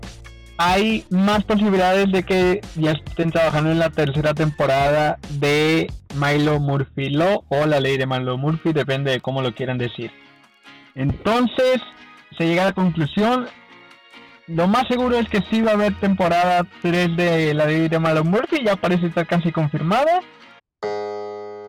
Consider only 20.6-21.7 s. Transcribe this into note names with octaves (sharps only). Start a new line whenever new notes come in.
G#2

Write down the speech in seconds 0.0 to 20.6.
hay más posibilidades de que ya estén trabajando en la tercera temporada de Milo Murphy Law o la ley de Milo Murphy, depende de cómo lo quieran decir. Entonces, se llega a la conclusión, lo más seguro es que sí va a haber temporada 3 de la ley de Milo Murphy, ya parece estar casi confirmada.